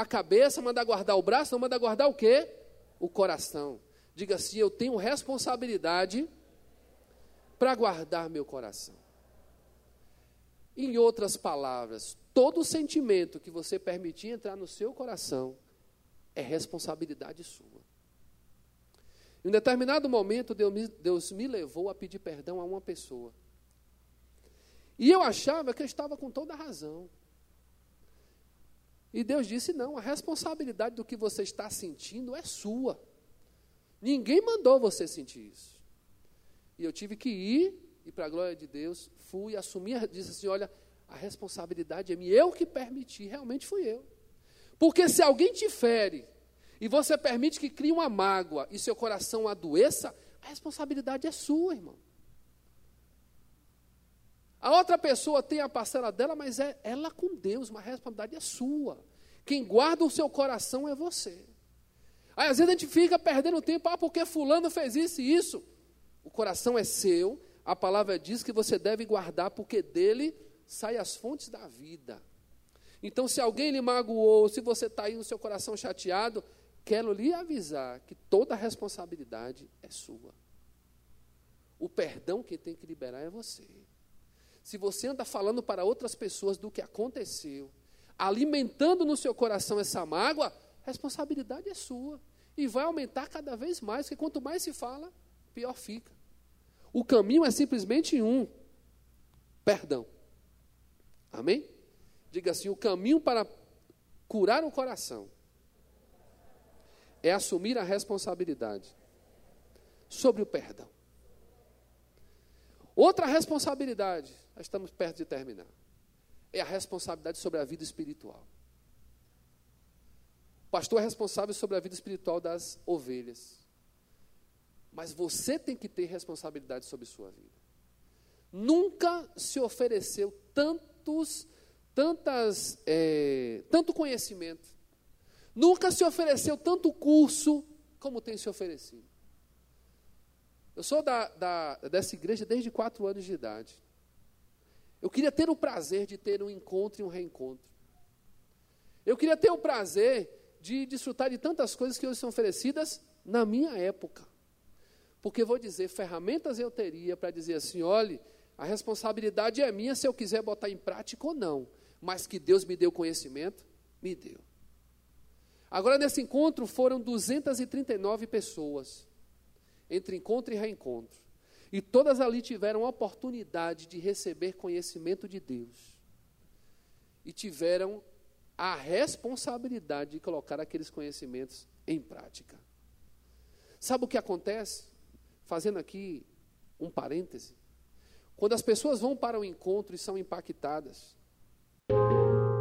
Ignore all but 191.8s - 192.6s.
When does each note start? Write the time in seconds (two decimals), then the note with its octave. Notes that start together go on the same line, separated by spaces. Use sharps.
191.90 A#2 G#4 C5
192.10 A#3 G4 A#4
192.32 A#2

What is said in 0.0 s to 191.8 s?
cabeça, manda guardar o braço, não manda guardar o quê? O coração. Diga assim: eu tenho responsabilidade para guardar meu coração. Em outras palavras, todo sentimento que você permitir entrar no seu coração é responsabilidade sua. Em um determinado momento, Deus me, Deus me levou a pedir perdão a uma pessoa. E eu achava que eu estava com toda a razão. E Deus disse: não, a responsabilidade do que você está sentindo é sua. Ninguém mandou você sentir isso. E eu tive que ir, e para a glória de Deus, fui, assumi, disse assim: olha, a responsabilidade é minha, eu que permiti, realmente fui eu. Porque se alguém te fere, e você permite que crie uma mágoa e seu coração adoeça, a responsabilidade é sua, irmão. A outra pessoa tem a parcela dela, mas é ela com Deus, mas a responsabilidade é sua. Quem guarda o seu coração é você. Aí às vezes a gente fica perdendo tempo, ah, porque fulano fez isso e isso. O coração é seu, a palavra diz que você deve guardar, porque dele saem as fontes da vida. Então, se alguém lhe magoou, se você está aí no seu coração chateado, quero lhe avisar que toda a responsabilidade é sua. O perdão quem tem que liberar é você. Se você anda falando para outras pessoas do que aconteceu, alimentando no seu coração essa mágoa, a responsabilidade é sua. E vai aumentar cada vez mais, porque quanto mais se fala, pior fica. O caminho é simplesmente um: perdão. Amém? Diga assim: o caminho para curar o coração é assumir a responsabilidade sobre o perdão. Outra responsabilidade, nós estamos perto de terminar, é a responsabilidade sobre a vida espiritual. O pastor é responsável sobre a vida espiritual das ovelhas. Mas você tem que ter responsabilidade sobre sua vida. Nunca se ofereceu tantos, tantas, é, tanto conhecimento. Nunca se ofereceu tanto curso como tem se oferecido. Eu sou da, da, dessa igreja desde quatro anos de idade. Eu queria ter o prazer de ter um encontro e um reencontro. Eu queria ter o prazer de desfrutar de tantas coisas que hoje são oferecidas na minha época. Porque vou dizer, ferramentas eu teria para dizer assim: olhe, a responsabilidade é minha se eu quiser botar em prática ou não. Mas que Deus me deu conhecimento, me deu. Agora, nesse encontro foram 239 pessoas entre encontro e reencontro. E todas ali tiveram a oportunidade de receber conhecimento de Deus. E tiveram a responsabilidade de colocar aqueles conhecimentos em prática. Sabe o que acontece? Fazendo aqui um parêntese. Quando as pessoas vão para o encontro e são impactadas,